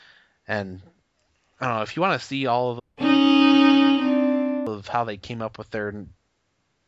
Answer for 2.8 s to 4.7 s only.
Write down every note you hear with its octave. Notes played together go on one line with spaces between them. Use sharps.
C#4 D#4
C4 D4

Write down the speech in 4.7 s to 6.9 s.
of how they came up with their